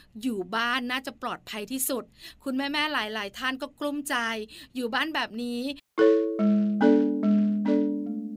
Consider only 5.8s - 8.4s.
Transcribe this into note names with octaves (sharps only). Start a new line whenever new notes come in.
E4 A4 C#5
G#3
B3 D4 A4 D5
G#3
B3 D4 A4 D5
A3